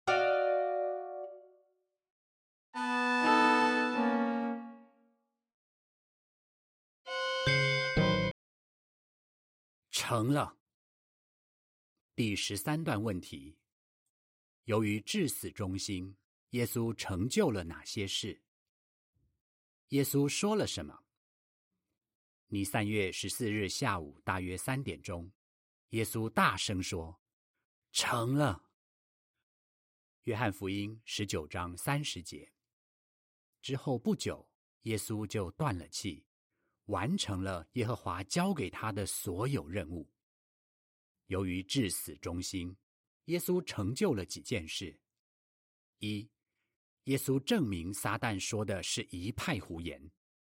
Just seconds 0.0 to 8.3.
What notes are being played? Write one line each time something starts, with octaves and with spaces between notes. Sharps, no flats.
F#4 D5 D#5 F5
B3 A5
D#4 A4
A#3 C#4
C5 F#5
C#3 G6 C7 C#7
A1 D#3 F#3 B4 C5